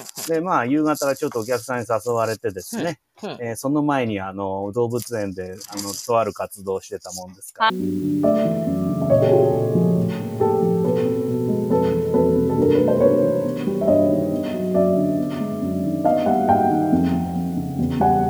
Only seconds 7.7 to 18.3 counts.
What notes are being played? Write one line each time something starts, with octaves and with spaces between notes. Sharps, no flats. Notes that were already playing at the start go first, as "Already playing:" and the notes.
Already playing: F#3 B3
G2
D3
A3 D5 E5
E3
F#2
C#3
E5
A#2 C#5 D#5
G4 A4
G#4
A#3 F4 G4
G4 A4
A#2
F3
A2
A#3
A2 G4 A4
F3
B2 A4 B4
C4
B2
G#3
F2 A4 B4
E3
F2 A4 B4
C3
A4
G2 A#4
A3 B4
C5
G2 B4 C#5
E3
B3
G3
E5
G2 C#5 D#5
D#3
B3
F#3
F#2 D5 E5
D3
B3
G#3
F#2
D#3
B3 D#5 F5
G3 E5 F#5
G#2 F5 G5
D#3
F2
F3
F2
C#3
E2
G3 F#5 G#5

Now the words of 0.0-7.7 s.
で、まあ、夕方はちょっとお客さんに誘われてですね、えーその前にあの、動物園で、あの、とある活動をしてたもんですから。